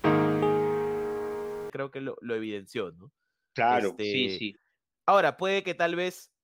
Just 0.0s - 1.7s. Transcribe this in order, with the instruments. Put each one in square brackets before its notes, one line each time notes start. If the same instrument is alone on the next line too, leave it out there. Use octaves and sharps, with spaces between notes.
[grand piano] G#2 D#3 A#3 D#4 [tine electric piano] G#4
[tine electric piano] G#4